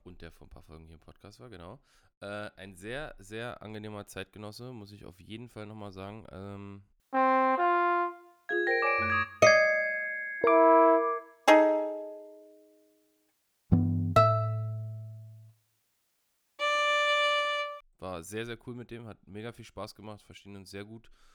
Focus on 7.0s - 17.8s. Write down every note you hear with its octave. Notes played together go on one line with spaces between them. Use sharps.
C4
F4
F4 G#4 F5 G#6
A#4 C5 G5 A#6 D7
C#5 D5 G#5 D6 D7
F#2 A3 F#6
C#6 D#6 G#6
D#5 G#6 C7 C#7
E4 A#4 D6
D#4 G#4 A4
G2 E3 B3
A2 E5
D5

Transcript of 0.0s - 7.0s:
und der vor ein paar Folgen hier im Podcast war, genau. Äh, ein sehr, sehr angenehmer Zeitgenosse, muss ich auf jeden Fall nochmal sagen. Ähm,